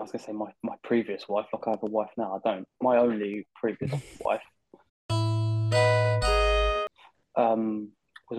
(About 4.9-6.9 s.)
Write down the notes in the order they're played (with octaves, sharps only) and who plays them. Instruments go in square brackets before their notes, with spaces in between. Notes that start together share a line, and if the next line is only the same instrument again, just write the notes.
[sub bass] A2 [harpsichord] E4
[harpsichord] D#4 F#5 [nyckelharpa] B4
[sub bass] G#1 [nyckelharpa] G#4 D#5 [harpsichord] F#5 A#5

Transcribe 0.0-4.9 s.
was going to say my, my previous wife. Like I have a wife now. I don't. My only previous wife,